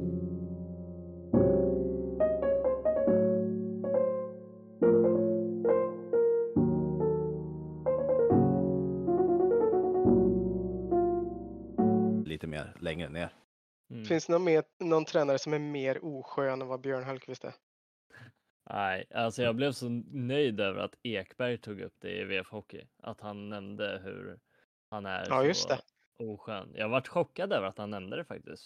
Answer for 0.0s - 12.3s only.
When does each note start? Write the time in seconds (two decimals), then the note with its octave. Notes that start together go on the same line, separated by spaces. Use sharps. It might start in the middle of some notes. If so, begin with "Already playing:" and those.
Already playing: F2 C#3 F#3
1.33 C#2 C3 F#3 C#5
2.20 D#5
2.42 C#5
2.64 C5
2.85 D#5
2.96 C#5
3.07 A2 F#3 C#5
3.84 C#5
3.94 C5
4.81 A2 F3 A#4
4.93 A#4
5.04 C5
5.15 C#5
5.65 A#4
5.69 C5
6.13 A#4
6.56 D#2 D#3 F#3
7.00 A4
7.86 C5
7.98 C#5
8.09 C5
8.19 A#4
8.30 D#2 C#3 F#3 F#4
9.07 F4
9.17 F#4
9.28 F4
9.40 F#4
9.51 A#4
9.60 A4
9.72 F#4
9.83 F#4
9.94 F#4
10.04 C2 A#2 F#3
10.91 F4
11.78 A2 F#3 F#4